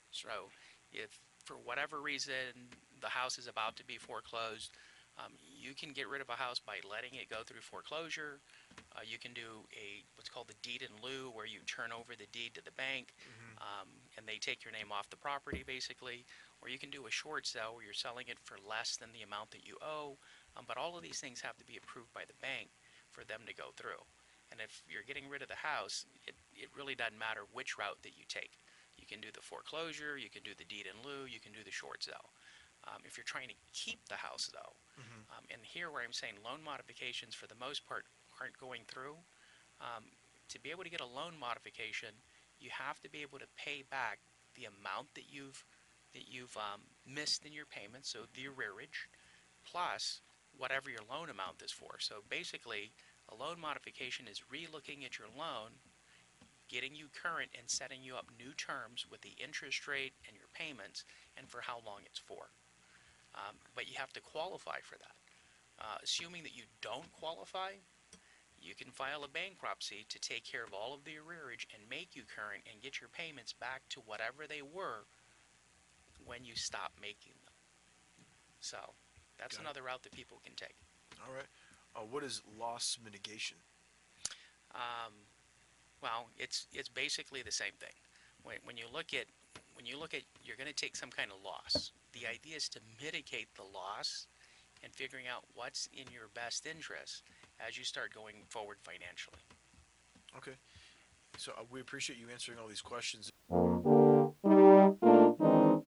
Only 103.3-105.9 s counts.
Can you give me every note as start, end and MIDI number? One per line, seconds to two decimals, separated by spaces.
103.51 103.76 41
103.51 103.76 58
103.85 104.23 50
103.85 104.23 58
103.85 104.23 67
104.45 104.86 55
104.45 104.86 63
105.03 105.27 46
105.03 105.27 57
105.03 105.27 58
105.03 105.27 62
105.03 105.27 63
105.03 105.27 65
105.40 105.74 51
105.40 105.74 52
105.40 105.74 56
105.40 105.74 60
105.40 105.74 62
105.40 105.74 63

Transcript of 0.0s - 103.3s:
So, if for whatever reason the house is about to be foreclosed, um, you can get rid of a house by letting it go through foreclosure. Uh, you can do a what's called the deed in lieu, where you turn over the deed to the bank, um, and they take your name off the property, basically. Or you can do a short sale, where you're selling it for less than the amount that you owe. Um, but all of these things have to be approved by the bank for them to go through. And if you're getting rid of the house, it, it really doesn't matter which route that you take. You can do the foreclosure, you can do the deed in lieu, you can do the short sale. Um, if you're trying to keep the house, though, um, and here where I'm saying loan modifications for the most part aren't going through, um, to be able to get a loan modification, you have to be able to pay back the amount that you've that you've um, missed in your payments, so the arrearage, plus whatever your loan amount is for. So basically, a loan modification is relooking at your loan, getting you current, and setting you up new terms with the interest rate and your payments, and for how long it's for. Um, but you have to qualify for that. Uh, assuming that you don't qualify, you can file a bankruptcy to take care of all of the arrearage and make you current and get your payments back to whatever they were when you stop making them. So that's Got it. another route that people can take. All right. Uh, what is loss mitigation? Um, well, it's it's basically the same thing. When, when you look at when you look at you're going to take some kind of loss. The idea is to mitigate the loss and figuring out what's in your best interest as you start going forward financially. Okay. So uh, we appreciate you answering all these questions.